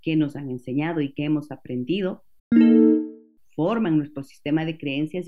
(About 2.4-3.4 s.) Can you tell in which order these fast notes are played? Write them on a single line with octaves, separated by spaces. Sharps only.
A#3 D#4 A4